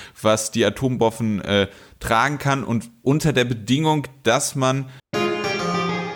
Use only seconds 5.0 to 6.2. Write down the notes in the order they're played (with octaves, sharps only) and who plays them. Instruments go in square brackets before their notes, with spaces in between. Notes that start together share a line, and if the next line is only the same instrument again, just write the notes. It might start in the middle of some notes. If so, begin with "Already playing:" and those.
[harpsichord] G#3 [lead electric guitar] F4
[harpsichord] G3 [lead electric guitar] G4
[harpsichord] F3
[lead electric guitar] G4
G#4